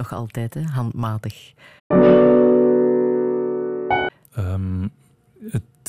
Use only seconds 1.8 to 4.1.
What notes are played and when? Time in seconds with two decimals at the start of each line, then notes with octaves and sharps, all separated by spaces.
1.90 D3 F#3 B3 D5
3.90 F#5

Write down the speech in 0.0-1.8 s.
nog altijd, hè? handmatig.